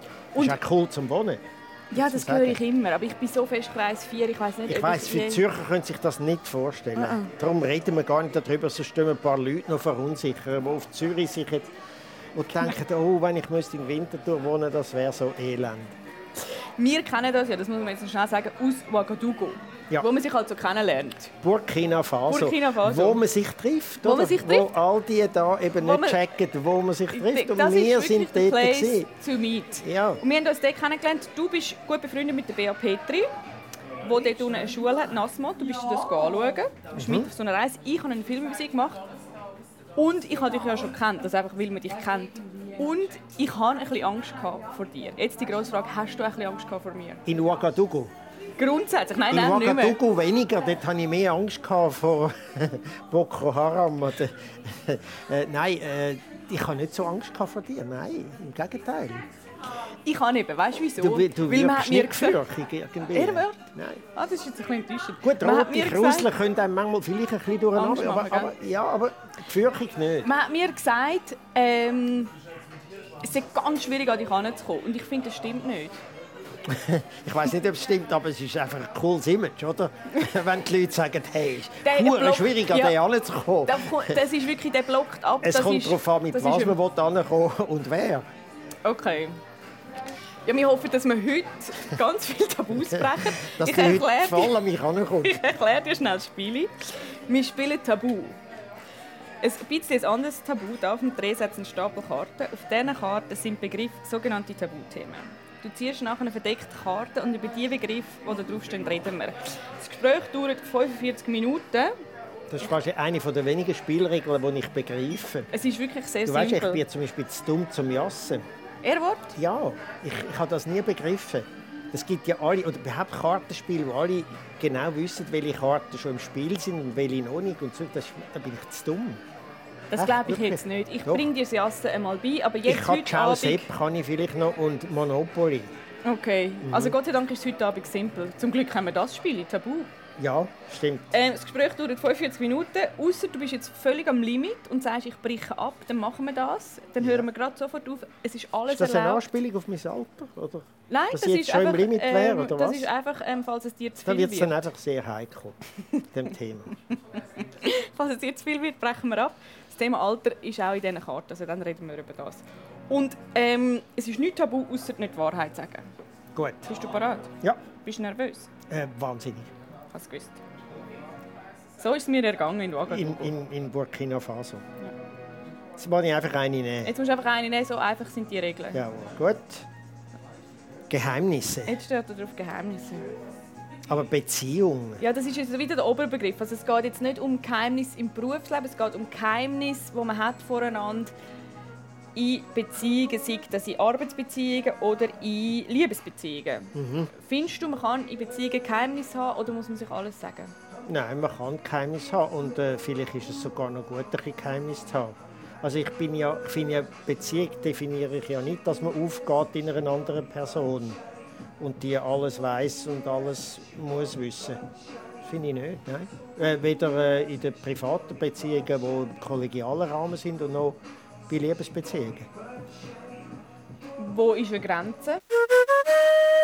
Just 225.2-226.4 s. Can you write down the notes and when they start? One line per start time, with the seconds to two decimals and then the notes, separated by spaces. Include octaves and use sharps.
225.31 A#4
225.49 B4
225.68 C#5
225.86 D#5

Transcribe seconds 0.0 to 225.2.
Und ist auch cool zum Wohnen. Ja, das höre ich immer. Aber ich bin so fest Kreis 4, ich weiß nicht. Ich weiß, für Zürcher können sich das nicht vorstellen. -uh. Darum reden wir gar nicht darüber, sonst stehen ein paar Leute noch verunsichern, die auf Zürich sich jetzt und denken, oh, wenn ich müsste in Winterthur wohnen, das wäre so elend. Wir kennen das ja, das muss man jetzt schnell sagen, aus Ouagadougou ja. wo man sich halt so kennenlernt. Burkina Faso. Burkina Faso. Wo man sich trifft. Wo, man sich trifft. wo all die da eben wo nicht checken, wo man sich trifft. Und wir sind dort place to meet. Ja. Und wir haben uns dort kennengelernt. Du bist gut befreundet mit der Bea Petri wo dort unten eine Schule hat, Nasmod. Du bist das anschauen. Du bist mhm. mit auf so einer Reise. Ich habe einen Film über sie gemacht. Und ich habe dich ja schon kennt, das einfach, weil man dich kennt. Und ich hatte ein bisschen Angst vor dir. Jetzt die grosse Frage, hast du ein bisschen Angst vor mir? In Ouagadougou? Grundsätzlich? Nein, nein, nicht mehr. In weniger. Dort hatte ich mehr Angst vor Boko Haram. Oder, äh, nein, äh, ich habe nicht so Angst vor dir. Nein, im Gegenteil. Ich kann eben, weißt du wieso? Du, du Weil man hat mir gesagt, irgendwie. Er wird? Nein. Ah, das ist jetzt ein bisschen enttäuschend. Gut, rote Krusel können einem manchmal vielleicht ein bisschen durcheinander, aber, aber, ja, aber die Fürchtung nicht. Man hat mir gesagt, ähm, es ist ganz schwierig, an dich heranzukommen. Und ich finde, das stimmt nicht. ich weiß nicht, ob es stimmt, aber es ist einfach ein cooles Image, oder? Wenn die Leute sagen, hey, es ist schwierig, an ja, den anzukommen. Das ist wirklich, der blockt ab. Es das kommt ist, darauf an, mit was man will und wer. Okay. Ja, wir hoffen, dass wir heute ganz viele Tabus brechen. dass ich die Leute voll an mich herankommen. Ich erkläre dir schnell das Spiel. Wir spielen Tabu. Ein bisschen ein anderes Tabu. Da auf dem Dreh setzen Stapel Karten. Auf diesen Karten sind Begriffe sogenannte Tabuthemen. Du ziehst nachher eine verdeckte Karte und über die Begriffe, die da draufstehen, reden wir. Das Gespräch dauert 45 Minuten. Das ist fast eine der wenigen Spielregeln, die ich begreife. Es ist wirklich sehr du weißt, simpel. Ich bin zum Beispiel zu dumm zum Jassen. Er wird? Ja, ich, ich habe das nie begriffen. Es gibt ja alle, oder überhaupt Kartenspiele, wo alle genau wissen, welche Karten schon im Spiel sind und welche noch nicht. Und so, das, da bin ich zu dumm. Das glaube ich jetzt nicht. Ich bringe dir das Jassen einmal bei, aber jetzt ich kann heute Abend... Sepp kann ich vielleicht noch und Monopoly. Okay, mhm. also Gott sei Dank ist es heute Abend simpel. Zum Glück haben wir das Spiel, Tabu. Ja, stimmt. Ähm, das Gespräch dauert 45 Minuten. Außer du bist jetzt völlig am Limit und sagst, ich breche ab, dann machen wir das. Dann ja. hören wir gerade sofort auf. Es ist alles Ist das erlaubt. eine Anspielung auf mein Alter? Oder? Nein, Dass das ist einfach, Limit wäre, ähm, oder das was? ist einfach, ähm, falls es dir zu viel da wird. wird. dann einfach sehr heikel, dem Thema. falls es dir zu viel wird, brechen wir ab. Thema Alter ist auch in diesen Karten, also dann reden wir über das. Und ähm, es ist nicht tabu, außer nicht die Wahrheit zu sagen. Gut. Bist du bereit? Ja, Bist du nervös? äh, wahnsinnig. Habe es gewusst. So ist es mir ergangen in In, Ouagadougou. in, in Burkina Faso. Jetzt muss ich einfach eine nehmen. Jetzt musst du einfach eine nehmen, so einfach sind die Regeln. Ja, gut. Geheimnisse. Jetzt steht da drauf Geheimnisse. Aber Beziehung. Ja, das ist jetzt wieder der Oberbegriff. Also es geht jetzt nicht um Geheimnis im Berufsleben, es geht um Geheimnis, wo man hat voreinander in Beziehungen, sei das in Arbeitsbeziehungen oder in Liebesbeziehungen. Findest du, man kann in Beziehungen Geheimnis haben oder muss man sich alles sagen? Nein, man kann Geheimnis haben und äh, vielleicht ist es sogar noch gut, ein Geheimnis zu haben. Also ich bin ja, ich finde ja, Beziehung definiere ich ja nicht, dass man aufgeht in einer anderen Person und die alles weiß und alles muss wissen. Das finde ich nicht, nein. Äh, weder äh, in den privaten Beziehungen, die im kollegialen Rahmen sind, und noch bei Liebesbeziehungen. Wo ist eine Grenze?